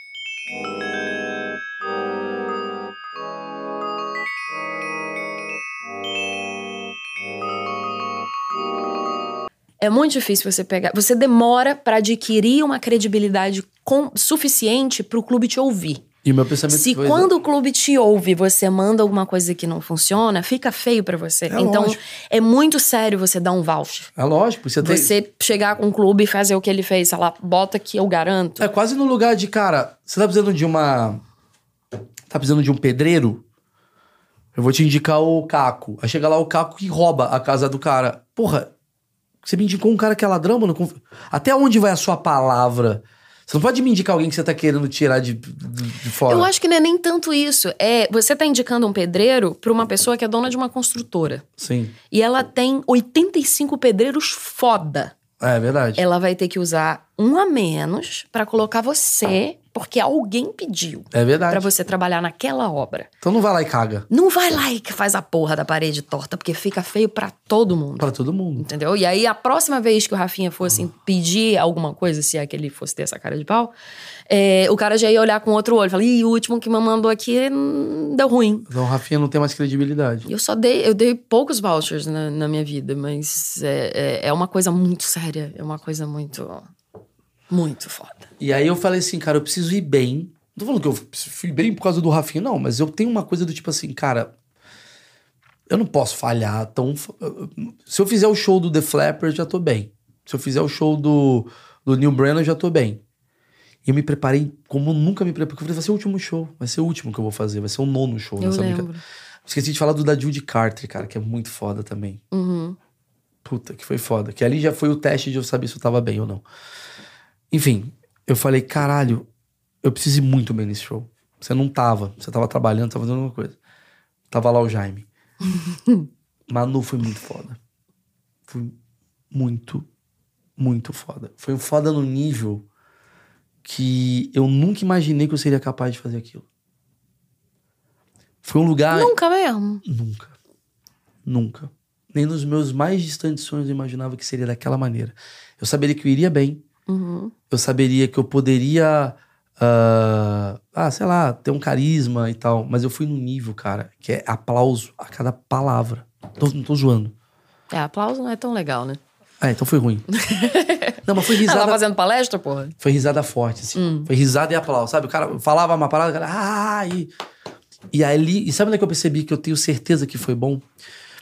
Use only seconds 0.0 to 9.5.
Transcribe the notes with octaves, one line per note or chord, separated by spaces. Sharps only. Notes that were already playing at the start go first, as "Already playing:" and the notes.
Already playing: C#7
G7
E7
D#7
G2 D#3 G#3 B3 C#7
E6
G#6
G6
G#6
G#2 G3 B3 G4 A#4 D#6
D#6
D#6
E3 G#3 C#4 G#4 B4 C#6
D#6
C#6
B6
C#7
D#7
E3 G#3 D#4 A#4 C#5
D#7
C#7
D#7
E7
G2 G3 A#3
G7
E7
D#7
D#7
G#2 G3 A#3 C#7
D#6
E6
C#6
D#6
C#6
C#6
C#6
B2 G3 A#3 D#4 G4 D#6
C#6
D#6
C#6
D#6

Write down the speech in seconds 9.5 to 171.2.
é muito difícil você pegar. Você demora pra adquirir uma credibilidade com- suficiente pro clube te ouvir. E o meu pensamento Se foi- quando o clube te ouve, você manda alguma coisa que não funciona, fica feio pra você. É então, lógico. é muito sério você dar um voucher. É lógico, você tem. Você chegar com um clube e fazer o que ele fez, sei lá, bota que eu garanto. É quase no lugar de, cara, você tá precisando de uma. Tá precisando de um pedreiro? Eu vou te indicar o Caco. Aí chega lá o Caco que rouba a casa do cara. Porra, você me indicou um cara que é ladrão, mano. Conf- Até onde vai a sua palavra? Você não pode me indicar alguém que você tá querendo tirar de, de, fora. Eu acho que não é nem tanto isso. É, você tá indicando um pedreiro pra uma pessoa que é dona de uma construtora. Sim. E ela tem 85 pedreiros foda. É verdade. Ela vai ter que usar um a menos pra colocar você, porque alguém pediu É verdade. pra você trabalhar naquela obra. Então não vai lá e caga. Não vai lá e que faz a porra da parede torta, porque fica feio pra todo mundo. Pra todo mundo. Entendeu? E aí, a próxima vez que o Rafinha fosse pedir alguma coisa, se é que ele fosse ter essa cara de pau, é, o cara já ia olhar com outro olho. Falar, ih, o último que me mandou aqui hum, deu ruim. Então o Rafinha não tem mais credibilidade. Eu só dei, eu dei poucos vouchers na, na minha vida, mas é, é, é uma coisa muito séria. É uma coisa muito, muito foda. E aí eu falei assim, cara, eu preciso ir bem. Não tô falando que eu fui bem por causa do Rafinha, não, mas eu tenho uma coisa do tipo assim, cara. Eu não posso falhar tão. Se eu fizer o show do The Flapper, já tô bem. Se eu fizer o show do, do Neil Brennan, já tô bem. E eu me preparei como nunca me preparei. Porque eu falei, vai ser o último show. Vai ser o último que eu vou fazer. Vai ser o nono show. Eu nessa lembro. brinca- Esqueci de falar do da Judy Carter, cara, que é muito foda também. Uhum. Puta, que foi foda. Que ali já foi o teste de eu saber se eu tava bem ou não. Enfim, eu falei, caralho, eu preciso ir muito bem nesse show. Você não tava, você tava trabalhando, tava fazendo alguma coisa. Tava lá o Jaime. Manu foi muito foda. Foi muito, muito foda. Foi um foda no nível que eu nunca imaginei que eu seria capaz de fazer aquilo. Foi um lugar. Nunca mesmo. Nunca. Nunca. Nem nos meus mais distantes sonhos eu imaginava que seria daquela maneira. Eu saberia que eu iria bem. Uhum. Eu saberia que eu poderia. ah, ah, sei lá, ter um carisma e tal. Mas eu fui num nível, cara, que é aplauso a cada palavra. Tô- não tô zoando. É, aplauso não é tão legal, né? Ah, então foi ruim. não, mas foi Ela risada. tá fazendo palestra, porra? Foi risada forte, assim. Foi risada e aplauso, sabe? O cara falava uma parada, o cara. Ah, e, e ali. E sabe onde é que eu percebi que eu tenho certeza que foi bom?